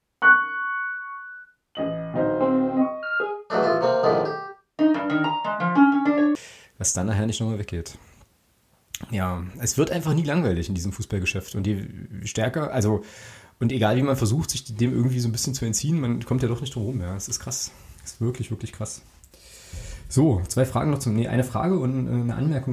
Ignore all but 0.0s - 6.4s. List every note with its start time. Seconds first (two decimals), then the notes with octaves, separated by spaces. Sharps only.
0.22 C#6 F#6
1.75 A1 D#5 F#7
2.14 D1 D#4 C5
2.40 C4
2.77 D#5 C#6
3.03 F6
3.20 G#4
3.50 E3 F#3 G#3 A3 D4
3.63 A1 F4 E5
3.81 C3 A#3 C4
4.03 F2 A2 D3 D#3 G#3
4.25 G4
4.79 D#4
4.94 G2
5.10 D#3
5.24 A#5
5.44 G#3
5.60 F3
5.75 C#4
5.92 C#4
6.05 D4
6.17 C#5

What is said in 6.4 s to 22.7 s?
was dann nachher nicht nochmal weggeht. Ja, es wird einfach nie langweilig in diesem Fußballgeschäft. Und je stärker, also, und egal wie man versucht, sich dem irgendwie so ein bisschen zu entziehen, man kommt ja doch nicht drum rum. Ja, es ist krass. Es ist wirklich, wirklich krass. So, zwei Fragen noch zum, nee, eine Frage und äh, eine Anmerkung